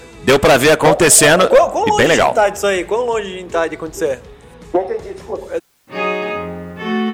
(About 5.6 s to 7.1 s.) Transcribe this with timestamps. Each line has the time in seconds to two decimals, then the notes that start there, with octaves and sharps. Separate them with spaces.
5.89 F#3 D#4 G#4
6.32 F2
6.77 A3 F#4 A4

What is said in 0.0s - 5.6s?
Deu pra ver acontecendo. Qual, qual e bem legal. Tá disso aí? Quão longe de tá de acontecer? Não entendi, desculpa.